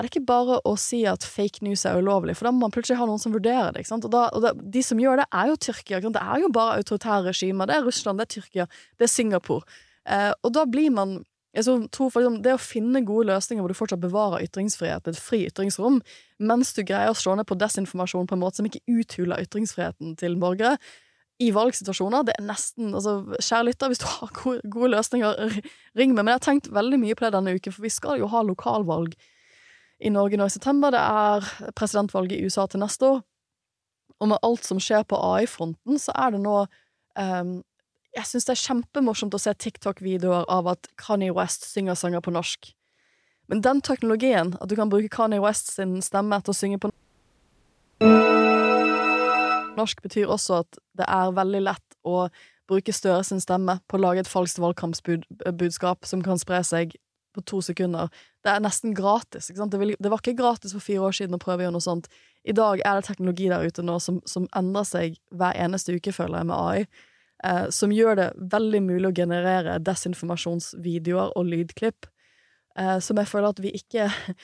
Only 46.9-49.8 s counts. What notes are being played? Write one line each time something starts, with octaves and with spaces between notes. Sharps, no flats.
A3 D#4 B4 F#5 E6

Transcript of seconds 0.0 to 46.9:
det ikke bare å si at fake news er ulovlig, for da må man plutselig ha noen som vurderer det. Og, da, og da, De som gjør det, er jo Tyrkia. Det er jo bare autoritære regimer. Det er Russland, det er Tyrkia, det er Singapore. Eh, og da blir man tror for Det å finne gode løsninger hvor du fortsatt bevarer ytringsfriheten, et fri ytringsrom, mens du greier å slå ned på desinformasjon på en måte som ikke uthuler ytringsfriheten til borgere, i valgsituasjoner. Det er nesten altså, Kjære lytter, hvis du har gode, gode, løsninger, ring meg. Men jeg har tenkt veldig mye på det denne uken, for vi skal jo ha lokalvalg i Norge nå i september. Det er presidentvalget i USA til neste år. Og med alt som skjer på AI-fronten, så er det nå um, Jeg syns det er kjempemorsomt å se TikTok-videoer av at Kanye West synger sanger på norsk. Men den teknologien, at du kan bruke Kanye West sin stemme til å synge på